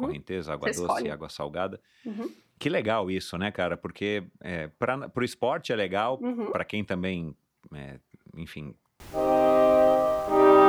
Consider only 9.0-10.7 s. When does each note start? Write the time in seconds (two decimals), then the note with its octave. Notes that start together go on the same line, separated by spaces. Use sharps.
9.13 D#3 C4 G4 C5 D#5
10.27 C3 G3 D#4 G4